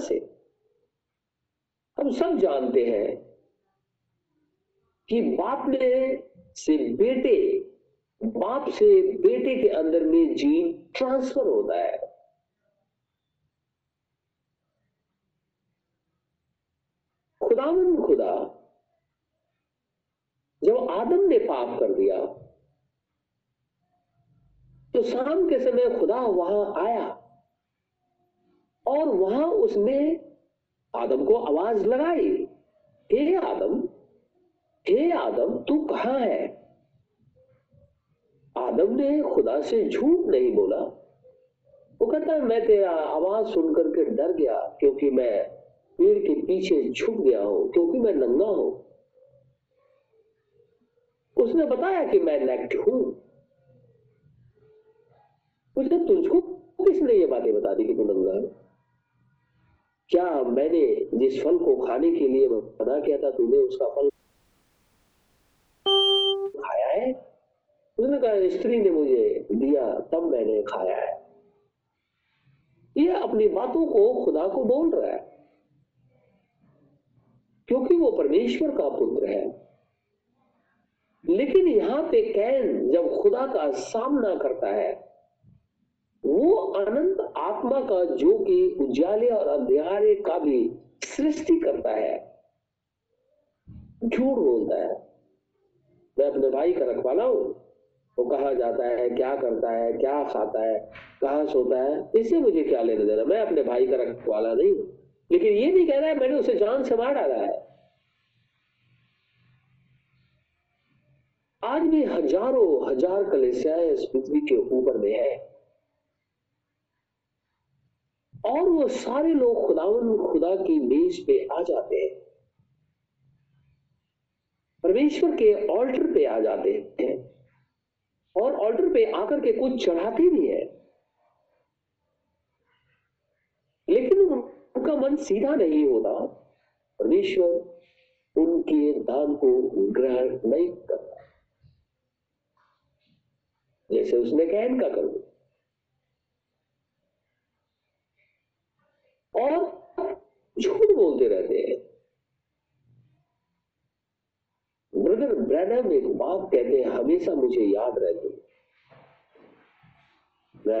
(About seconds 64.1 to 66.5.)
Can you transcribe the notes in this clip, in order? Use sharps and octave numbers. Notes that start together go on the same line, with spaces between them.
G4 G7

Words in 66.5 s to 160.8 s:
खाया है? उसने कहा, स्त्री ने मुझे दिया, तब मैंने खाया है। ये अपनी बातों को खुदा को बोल रहा है, क्योंकि वो परमेश्वर का पुत्र है। लेकिन यहाँ पे कैन जब खुदा का सामना करता है, वो अनंत आत्मा का जो कि उजाले और अंधेरे का भी सृष्टि करता है, झूठ बोलता है। मैं अपने भाई का रखवाला हूँ। वो कहा जाता है, क्या करता है, क्या खाता है, कहा सोता है, इससे मुझे क्या लेना देना? मैं अपने भाई का रखवाला नहीं हूँ। लेकिन ये नहीं कह रहा है मैंने उसे जान से मार डाला है। आज भी हज़ारों, हज़ार कलेसियाएँ इस पृथ्वी के ऊपर में है। और वो सारे लोग खुदावन, खुदा की मेज पे आ जाते हैं। परमेश्वर के ऑल्टर पे आ जाते हैं। और ऑल्टर पे आकर के कुछ चढ़ाते भी है। लेकिन उनका मन सीधा नहीं होता। परमेश्वर उनके दान को ग्रहण नहीं करता। जैसे उसने कैन का कर और झूठ बोलते रहते हैं। ब्रदर ब्रैनम एक बात कहते हैं, हमेशा मुझे याद रहती मैं